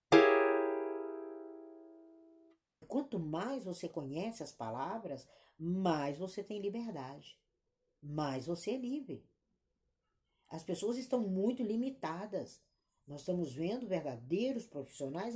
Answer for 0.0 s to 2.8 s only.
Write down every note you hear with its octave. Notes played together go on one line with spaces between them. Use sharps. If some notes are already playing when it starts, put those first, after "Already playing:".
E4 G4 G#4 A#4 C#5 F5